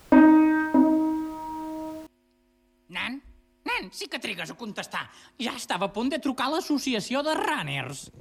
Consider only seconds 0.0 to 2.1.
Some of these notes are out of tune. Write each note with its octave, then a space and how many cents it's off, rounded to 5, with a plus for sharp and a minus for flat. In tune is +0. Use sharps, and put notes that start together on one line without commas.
D#4 +5
D#4 +20